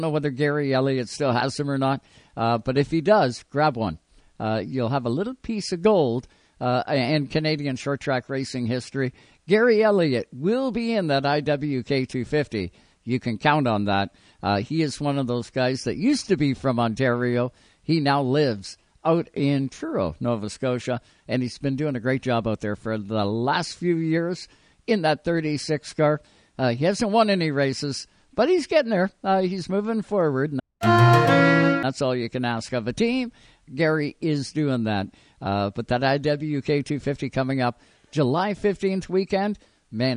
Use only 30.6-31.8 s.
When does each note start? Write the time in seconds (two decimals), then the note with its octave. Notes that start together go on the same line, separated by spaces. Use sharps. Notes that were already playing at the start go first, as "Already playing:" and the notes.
30.83 A2 F4
30.98 B2
31.13 D#3
31.27 E3 C#4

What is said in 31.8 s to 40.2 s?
that's all you can ask of a team. Gary is doing that. Uh, but that IWK 250 coming up July 15th weekend, man,